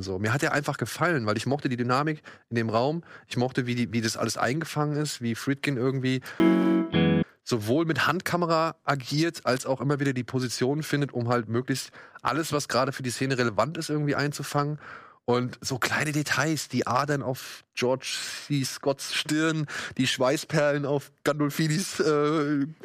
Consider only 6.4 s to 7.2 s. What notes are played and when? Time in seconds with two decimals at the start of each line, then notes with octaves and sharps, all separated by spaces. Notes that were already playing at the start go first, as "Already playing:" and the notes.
Already playing: F#3 A#3 C#4 E4
6.93 F#2 E3 G#3 B3